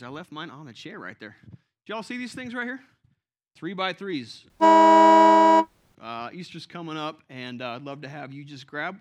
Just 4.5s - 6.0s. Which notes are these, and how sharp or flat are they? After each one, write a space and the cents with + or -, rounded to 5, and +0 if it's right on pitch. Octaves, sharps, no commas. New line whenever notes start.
G#3 +0 E4 -30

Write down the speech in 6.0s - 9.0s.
Uh, Easter's coming up, and uh, I'd love to have you just grab.